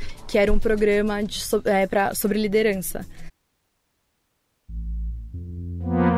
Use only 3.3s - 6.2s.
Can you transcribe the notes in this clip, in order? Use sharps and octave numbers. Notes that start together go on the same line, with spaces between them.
A1
F2
F3 A#3 B3